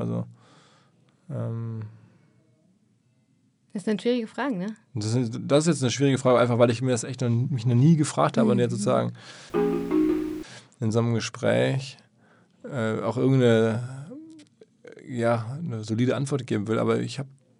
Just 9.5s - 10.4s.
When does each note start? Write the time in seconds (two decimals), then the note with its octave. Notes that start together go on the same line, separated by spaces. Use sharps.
9.54 F3 A#3 C#4 F4 G#4
9.73 F4
9.91 D#4 F#4
10.09 F4